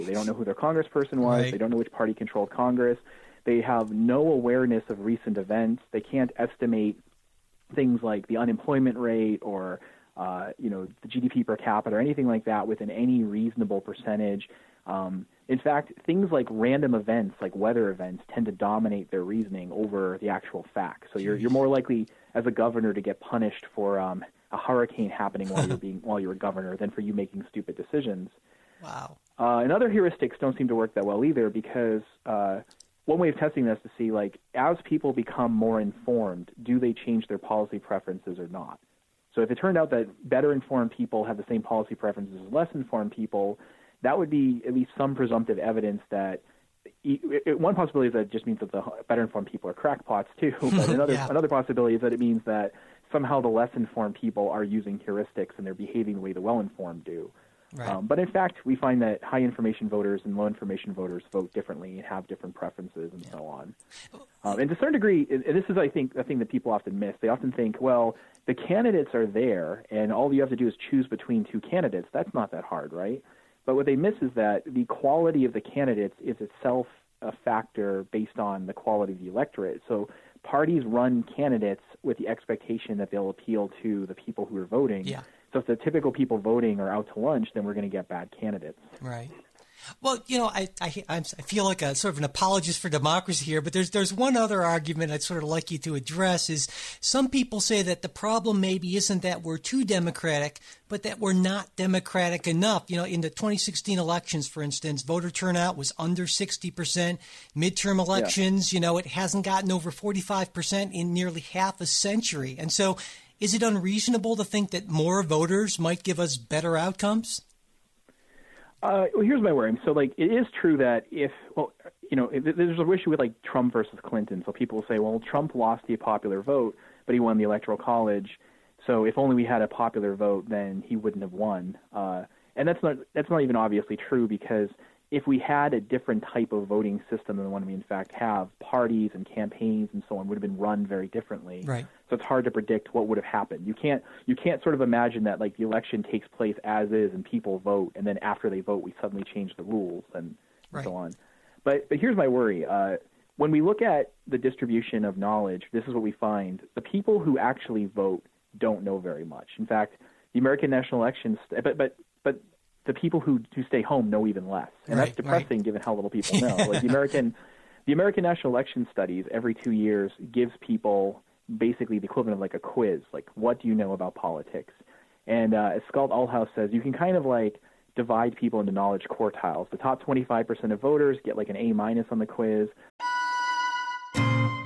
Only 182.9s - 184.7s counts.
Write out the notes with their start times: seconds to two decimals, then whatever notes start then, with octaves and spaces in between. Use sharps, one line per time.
183.00 B5 F#6
184.14 A#2 C#3 C5 C6